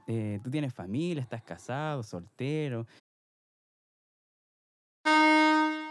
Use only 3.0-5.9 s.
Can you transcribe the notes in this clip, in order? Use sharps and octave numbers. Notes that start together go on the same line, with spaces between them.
D#4